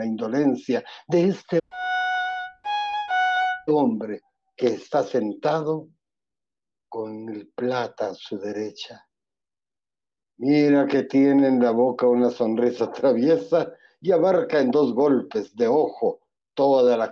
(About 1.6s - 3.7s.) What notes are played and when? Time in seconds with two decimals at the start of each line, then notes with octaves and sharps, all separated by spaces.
1.77 F#5
2.66 G#5
3.10 F#5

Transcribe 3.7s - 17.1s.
hombre que está sentado con el plata a su derecha. Mira que tiene en la boca una sonrisa traviesa y abarca en dos golpes de ojo toda la